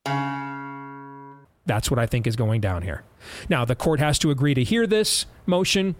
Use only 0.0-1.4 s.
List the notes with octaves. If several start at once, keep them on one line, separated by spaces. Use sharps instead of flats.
C#3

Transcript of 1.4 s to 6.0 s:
That's what I think is going down here. Now, the court has to agree to hear this motion.